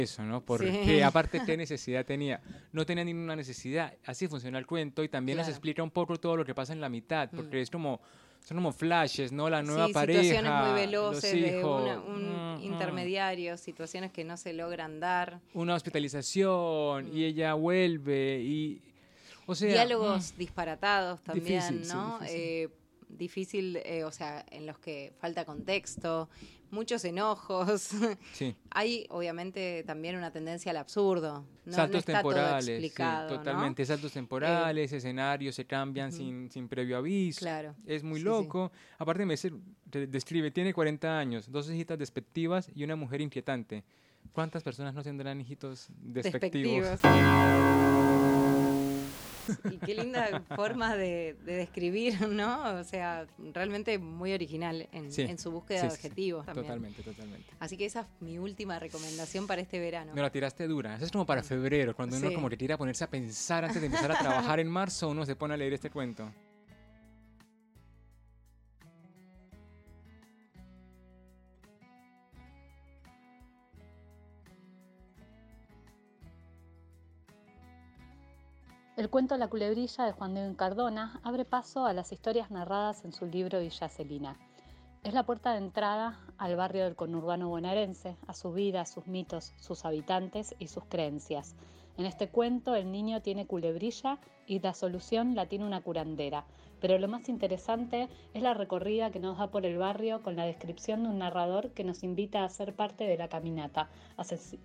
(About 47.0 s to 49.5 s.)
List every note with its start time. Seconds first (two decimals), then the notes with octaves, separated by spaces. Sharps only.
47.04 G1 C#3